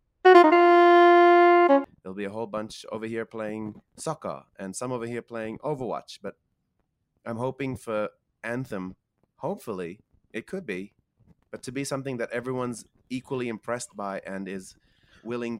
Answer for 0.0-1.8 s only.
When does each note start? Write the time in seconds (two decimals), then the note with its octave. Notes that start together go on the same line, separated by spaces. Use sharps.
0.25 F#4
0.34 F4
0.44 D#4
0.52 F4
1.69 C#4